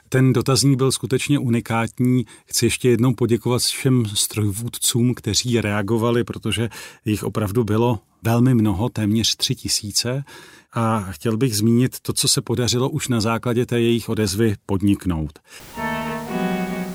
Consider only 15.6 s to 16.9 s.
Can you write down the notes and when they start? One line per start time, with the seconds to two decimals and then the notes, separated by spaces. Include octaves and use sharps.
15.75 D#2 A3 A#5
16.28 F3 F#3 G#3 B3 F#4 G4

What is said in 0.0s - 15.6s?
Ten dotazník byl skutečně unikátní. Chci ještě jednou poděkovat všem strojvůdcům, kteří reagovali, protože jich opravdu bylo velmi mnoho, téměř tři tisíce. A chtěl bych zmínit to, co se podařilo už na základě té jejich odezvy podniknout.